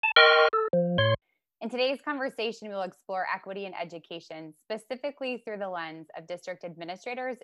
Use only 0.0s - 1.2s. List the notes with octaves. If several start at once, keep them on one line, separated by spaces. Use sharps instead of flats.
A5
A#4 D#5 G5 C6 C#6 F6
A4
F3
A2 C#5 C6